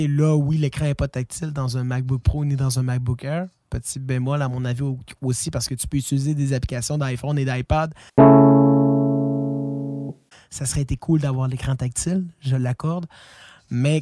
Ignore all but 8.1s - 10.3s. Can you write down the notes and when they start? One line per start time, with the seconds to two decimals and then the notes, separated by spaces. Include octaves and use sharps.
8.18 C#3 A3 C#4 E4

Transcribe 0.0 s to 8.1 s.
là, oui, l'écran n'est pas tactile dans un MacBook Pro ni dans un MacBook Air. Petit bémol, à mon avis, aussi, parce que tu peux utiliser des applications d'iPhone et d'iPad.